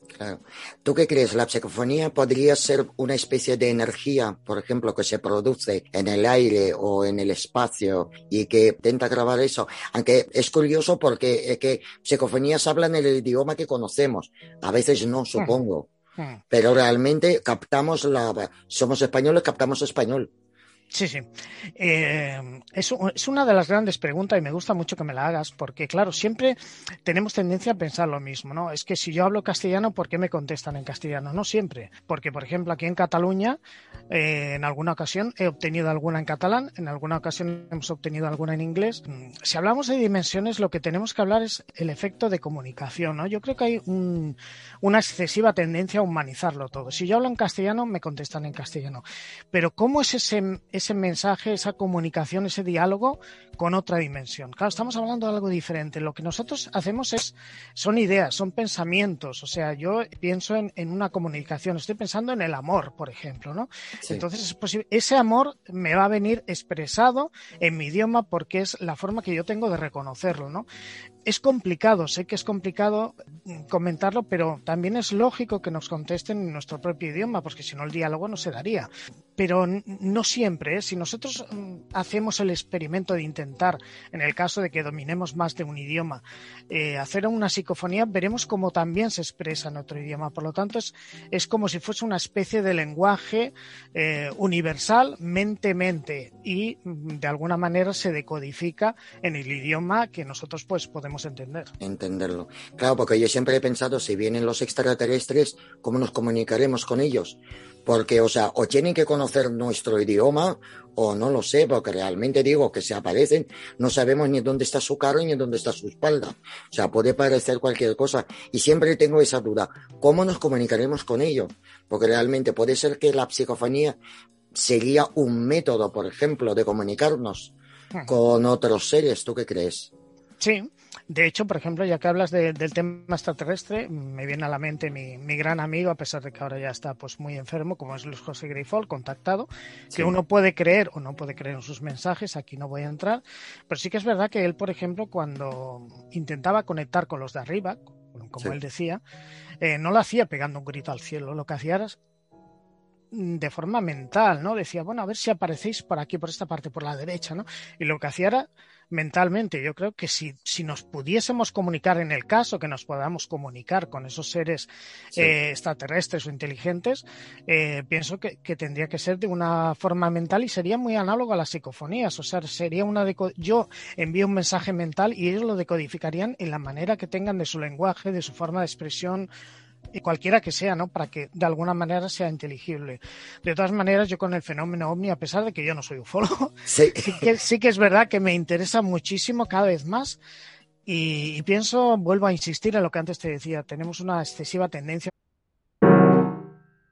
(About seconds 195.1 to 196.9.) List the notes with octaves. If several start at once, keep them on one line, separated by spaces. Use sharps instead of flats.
C2 C3 D#3 F#3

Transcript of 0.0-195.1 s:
Claro. ¿Tú qué crees? ¿La psicofonía podría ser una especie de energía, por ejemplo, que se produce en el aire o en el espacio y que intenta grabar eso? Aunque es curioso porque es que psicofonías hablan el idioma que conocemos. A veces no, supongo. Hmm. Pero realmente captamos la... Somos españoles, captamos español. Sí, sí. Eh, es, una de las grandes preguntas y me gusta mucho que me la hagas porque, claro, siempre tenemos tendencia a pensar lo mismo, ¿no? Es que si yo hablo castellano, ¿por qué me contestan en castellano? No siempre. Porque, por ejemplo, aquí en Cataluña, eh, en alguna ocasión he obtenido alguna en catalán, en alguna ocasión hemos obtenido alguna en inglés. Si hablamos de dimensiones, lo que tenemos que hablar es el efecto de comunicación, ¿no? Yo creo que hay un, una excesiva tendencia a humanizarlo todo. Si yo hablo en castellano, me contestan en castellano. Pero ¿cómo es ese ese mensaje, esa comunicación, ese diálogo con otra dimensión. Claro, estamos hablando de algo diferente. Lo que nosotros hacemos es, son ideas, son pensamientos. O sea, yo pienso en, en una comunicación, estoy pensando en el amor, por ejemplo, ¿no? Sí. Entonces es posible, ese amor me va a venir expresado en mi idioma porque es la forma que yo tengo de reconocerlo, ¿no? Es complicado, sé que es complicado comentarlo, pero también es lógico que nos contesten en nuestro propio idioma, porque si no el diálogo no se daría. Pero no siempre siempre, ¿eh? si nosotros mm, hacemos el experimento de intentar, en el caso de que dominemos más de un idioma, eh, hacer una psicofonía, veremos cómo también se expresa en otro idioma. Por lo tanto, es, es como si fuese una especie de lenguaje eh, universal mente-mente y mm, de alguna manera se decodifica en el idioma que nosotros pues podemos entender. Entenderlo. Claro, porque yo siempre he pensado, si vienen los extraterrestres, ¿cómo nos comunicaremos con ellos? Porque, o sea, o tienen que conocer nuestro idioma, o no lo sé, porque realmente digo que se aparecen, no sabemos ni dónde está su carro ni dónde está su espalda. O sea, puede parecer cualquier cosa. Y siempre tengo esa duda, ¿cómo nos comunicaremos con ellos? Porque realmente puede ser que la psicofonía sería un método, por ejemplo, de comunicarnos con otros seres. ¿Tú qué crees? Sí, de hecho, por ejemplo, ya que hablas del tema extraterrestre, me viene a la mente mi, gran amigo, a pesar de que ahora ya está pues muy enfermo, como es Luis José Grifol, contactado, que uno puede creer o no puede creer en sus mensajes, aquí no voy a entrar, pero sí que es verdad que él, por ejemplo, cuando intentaba conectar con los de arriba, como él decía, eh, no lo hacía pegando un grito al cielo, lo que hacía era de forma mental, ¿no? Decía, bueno, a ver si aparecéis por aquí, por esta parte, por la derecha, ¿no? Y lo que hacía era mentalmente. Yo creo que si, si nos pudiésemos comunicar, en el caso que nos podamos comunicar con esos seres eh, extraterrestres o inteligentes, eh, pienso que, que, tendría que ser de una forma mental y sería muy análogo a las psicofonías. O sea, sería una de yo envío un mensaje mental y ellos lo decodificarían en la manera que tengan de su lenguaje, de su forma de expresión y cualquiera que sea, ¿no? Para que de alguna manera sea inteligible. De todas maneras, yo con el fenómeno ovni, a pesar de que yo no soy ufólogo, sí. que, sí que es verdad que me interesa muchísimo cada vez más y, pienso, vuelvo a insistir en lo que antes te decía, tenemos una excesiva tendencia